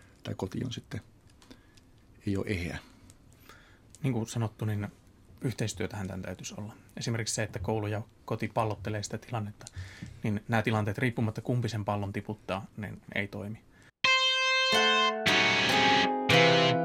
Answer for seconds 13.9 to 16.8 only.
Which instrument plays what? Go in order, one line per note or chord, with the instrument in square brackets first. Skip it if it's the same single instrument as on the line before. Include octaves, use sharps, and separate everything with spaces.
[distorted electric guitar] C5
[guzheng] A3 F#5
[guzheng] F#3 D#4 [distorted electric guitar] G3 C#4
[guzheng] C4 G#4
[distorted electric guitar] C3 [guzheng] E3 F4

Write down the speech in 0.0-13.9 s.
tai koti on sitten, ei ole eheä. Niin kuin sanottu, niin yhteistyötähän tämän täytyisi olla. Esimerkiksi se, että koulu ja koti pallottelee sitä tilannetta, niin nämä tilanteet riippumatta kumpi sen pallon tiputtaa, niin ei toimi.